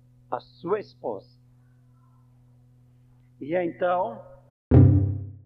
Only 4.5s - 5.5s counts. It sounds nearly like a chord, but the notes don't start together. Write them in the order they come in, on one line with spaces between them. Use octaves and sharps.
E2 C3 G2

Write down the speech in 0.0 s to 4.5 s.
a sua esposa. E então